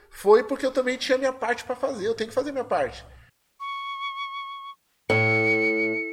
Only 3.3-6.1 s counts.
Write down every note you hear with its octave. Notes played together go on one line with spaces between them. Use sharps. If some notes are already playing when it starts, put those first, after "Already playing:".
C#6
A2 C#7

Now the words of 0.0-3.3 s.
Foi porque eu também tinha minha parte para fazer. Eu tenho que fazer minha parte.